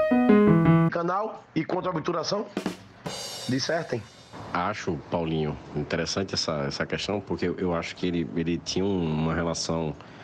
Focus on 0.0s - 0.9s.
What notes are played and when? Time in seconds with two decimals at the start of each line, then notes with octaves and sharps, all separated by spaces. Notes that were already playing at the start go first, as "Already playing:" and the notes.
Already playing: D#5
0.11 B3
0.29 G#3
0.47 E3
0.65 E3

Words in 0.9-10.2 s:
canal e contra a obturação? Dissertem. Acho, Paulinho, interessante essa, essa questão, porque eu, acho que ele, ele tinha uma relação